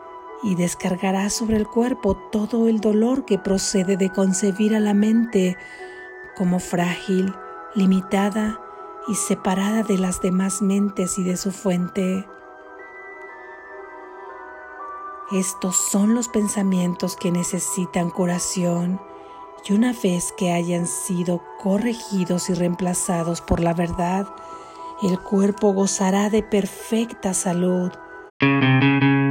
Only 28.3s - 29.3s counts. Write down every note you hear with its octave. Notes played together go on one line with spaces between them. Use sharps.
C#3
C3
C#3
C#3